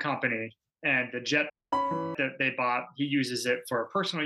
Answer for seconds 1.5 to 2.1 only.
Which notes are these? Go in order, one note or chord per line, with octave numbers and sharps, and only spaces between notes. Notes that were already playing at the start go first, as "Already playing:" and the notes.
C#4 B5
E3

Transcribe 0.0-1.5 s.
company, and the jet